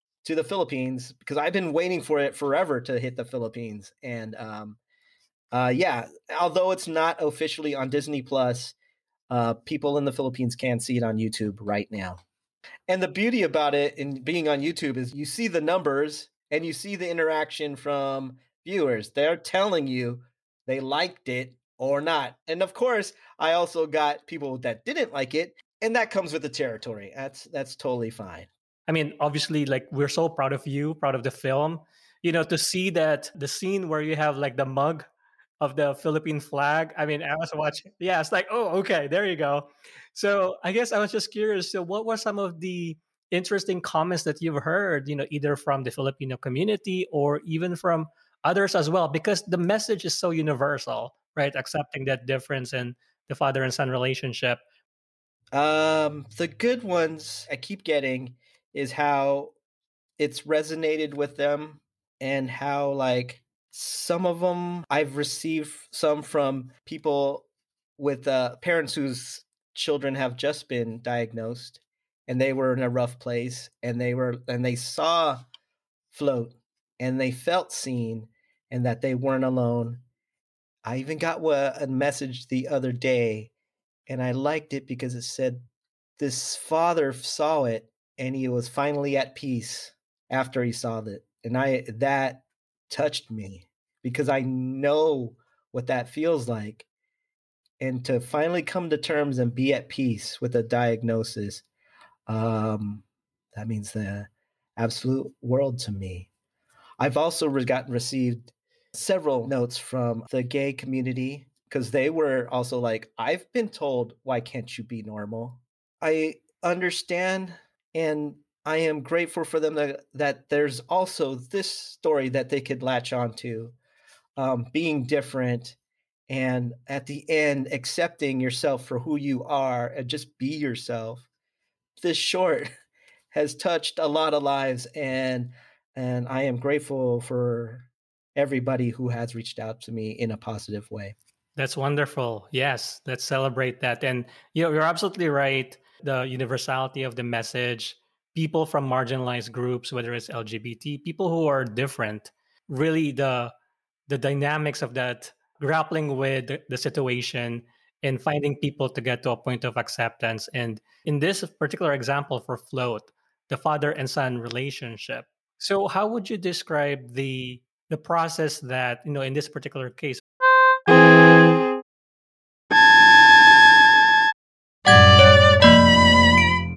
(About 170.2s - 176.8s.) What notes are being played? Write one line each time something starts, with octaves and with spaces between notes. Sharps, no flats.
C5
E3 C4 G#4 G#5
A5 G#6
F#2 A2 G3 D5 F#5 G#6
C#5
F1 F3 A#3 D5 B5
D7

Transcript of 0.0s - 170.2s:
to the Philippines because I've been waiting for it forever to hit the Philippines. And um, uh, yeah, although it's not officially on Disney Plus, uh, people in the Philippines can see it on YouTube right now. And the beauty about it in being on YouTube is you see the numbers and you see the interaction from viewers. They're telling you they liked it or not. And of course, I also got people that didn't like it and that comes with the territory. That's that's totally fine. I mean, obviously, like we're so proud of you, proud of the film. You know, to see that the scene where you have like the mug of the Philippine flag. I mean, I was watching. Yeah, it's like, oh, okay, there you go. So I guess I was just curious. So, what were some of the interesting comments that you've heard, you know, either from the Filipino community or even from others as well, because the message is so universal, right? Accepting that difference in the father and son relationship. Um, the good ones I keep getting is how it's resonated with them and how like some of them I've received some from people with uh, parents whose children have just been diagnosed and they were in a rough place and they were and they saw float and they felt seen and that they weren't alone. I even got a message the other day and i liked it because it said this father saw it and he was finally at peace after he saw that. and i that touched me because i know what that feels like. And to finally come to terms and be at peace with a diagnosis um, that means the absolute world to me. I've also re- gotten received several notes from the gay community because they were also like i've been told why can't you be normal? I understand and i am grateful for them that, that there's also this story that they could latch onto um, being different and at the end accepting yourself for who you are and just be yourself. This short has touched a lot of lives and and i am grateful for everybody who has reached out to me in a positive way. That's wonderful. Yes let's celebrate that. And you know you're absolutely right the universality of the message people from marginalized groups whether it's lgbt people who are different really the the dynamics of that grappling with the situation and finding people to get to a point of acceptance. And in this particular example for Float, the father and son relationship. So how would you describe the the process that, you know, in this particular case